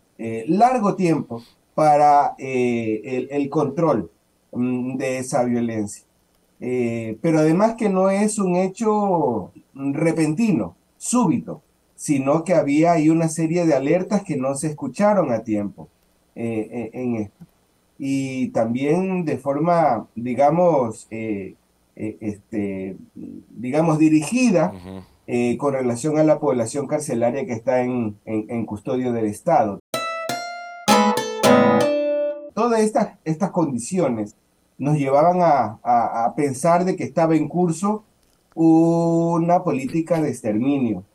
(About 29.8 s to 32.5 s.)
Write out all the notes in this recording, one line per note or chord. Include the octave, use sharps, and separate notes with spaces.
E5
F5
G#3 A3 B3 A4 B4
A4
E2 A2 C#3 G#3 B3
D4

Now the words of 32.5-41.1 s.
Todas estas, estas condiciones nos llevaban a, a, pensar de que estaba en curso una política de exterminio.